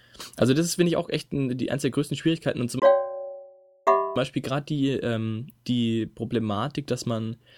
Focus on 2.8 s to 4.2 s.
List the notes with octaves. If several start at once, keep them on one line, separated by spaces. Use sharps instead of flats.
F#4 C#5 D5 F5 G5
G4 D#5 E5 F#5 B5 D6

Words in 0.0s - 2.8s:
Also das ist, finde ich, auch echt ein, die eins der größten Schwierigkeiten und zum